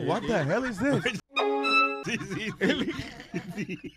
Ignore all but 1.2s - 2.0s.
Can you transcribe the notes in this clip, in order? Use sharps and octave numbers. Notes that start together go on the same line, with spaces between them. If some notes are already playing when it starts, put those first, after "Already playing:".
C#4 G#4 D#6
E6